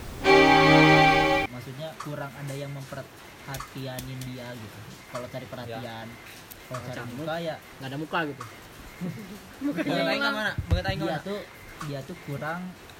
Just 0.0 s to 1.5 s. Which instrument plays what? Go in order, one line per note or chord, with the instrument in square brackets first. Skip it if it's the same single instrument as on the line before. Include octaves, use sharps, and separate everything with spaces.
[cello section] D#3 [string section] C#4 G4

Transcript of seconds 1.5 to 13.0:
Maksudnya kurang ada yang memperhatianin dia gitu. Kalau cari perhatian kalau cari muka ya nggak ada muka gitu. Aing mana banget aing dia mana tuh dia tuh kurang